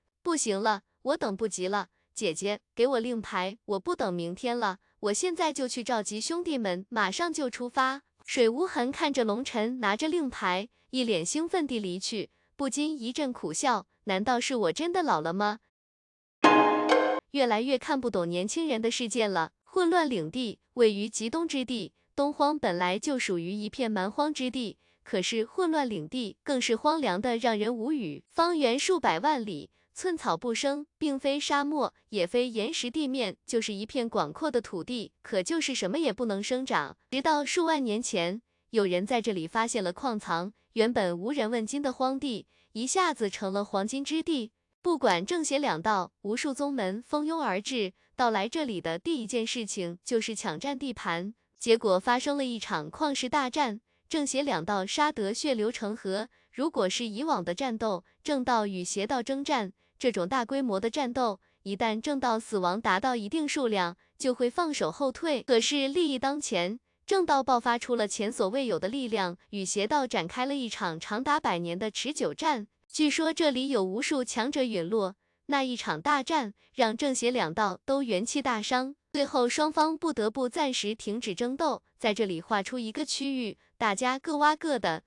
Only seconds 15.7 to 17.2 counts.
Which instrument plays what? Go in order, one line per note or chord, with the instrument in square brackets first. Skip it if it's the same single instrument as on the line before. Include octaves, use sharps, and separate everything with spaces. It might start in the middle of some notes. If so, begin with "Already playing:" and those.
[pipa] G#3 C6 [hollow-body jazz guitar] D#4 F5 G#5
[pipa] C5 F#5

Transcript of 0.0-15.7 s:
不行了，我等不及了，姐姐，给我令牌，我不等明天了，我现在就去召集兄弟们，马上就出发。水无痕看着龙尘拿着令牌，一脸兴奋地离去，不禁一阵苦笑。难道是我真的老了吗？